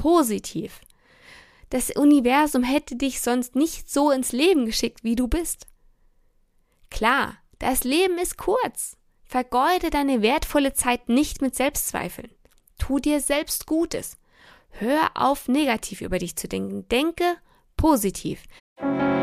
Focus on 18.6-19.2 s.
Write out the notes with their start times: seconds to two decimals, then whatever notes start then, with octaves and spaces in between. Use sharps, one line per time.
18.82 C#3 F#3 A3 C4 C#4 E4
18.99 C#4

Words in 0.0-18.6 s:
positiv. Das Universum hätte dich sonst nicht so ins Leben geschickt, wie du bist. Klar, das Leben ist kurz. Vergeude deine wertvolle Zeit nicht mit Selbstzweifeln. Tu dir selbst Gutes. Hör auf, negativ über dich zu denken. Denke positiv,